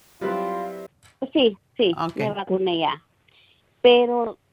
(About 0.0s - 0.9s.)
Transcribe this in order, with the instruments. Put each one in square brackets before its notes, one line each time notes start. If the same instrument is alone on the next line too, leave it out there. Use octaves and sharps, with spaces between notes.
[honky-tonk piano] F#3 G3 C4 [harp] E4 B4 D5 [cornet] F4 [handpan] G4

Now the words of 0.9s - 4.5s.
Sí, sí, me vacuné ya. Pero,